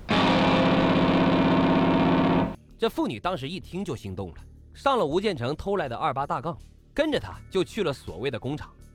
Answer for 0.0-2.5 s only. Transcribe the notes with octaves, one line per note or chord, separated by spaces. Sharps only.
F2 G#2